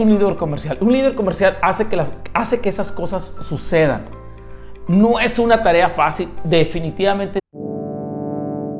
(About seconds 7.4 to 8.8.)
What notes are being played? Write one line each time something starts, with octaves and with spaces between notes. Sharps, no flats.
A1 G2 D3 A3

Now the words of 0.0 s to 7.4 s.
un líder comercial. Un líder comercial hace que, las, hace que esas cosas sucedan. No es una tarea fácil, definitivamente